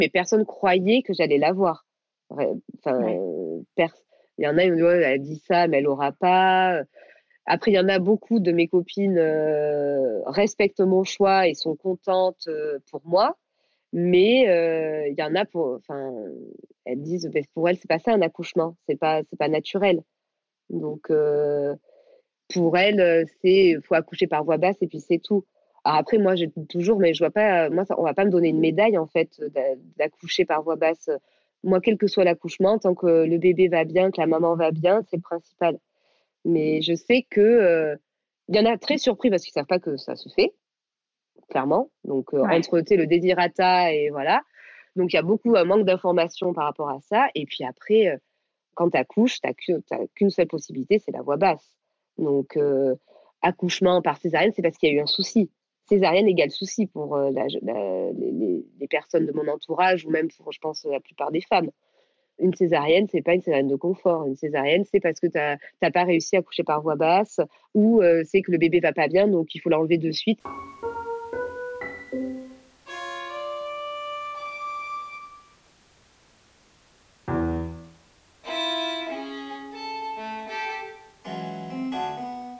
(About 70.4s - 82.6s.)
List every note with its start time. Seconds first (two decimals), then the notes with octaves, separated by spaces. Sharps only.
70.45 C#6
70.83 A#4
71.33 B4
71.81 B6
72.12 C4
72.87 F4 C#5
73.31 D5
74.36 D6
77.28 E2
78.45 E4 F4
79.09 C#4 G#4
79.72 A4 A5
80.17 A3
80.48 G4 A4
81.25 E3 F#3 G#3 C#4 F4
81.70 C4
81.92 D3 A3 D4 F4 F#4 G#4
82.17 B3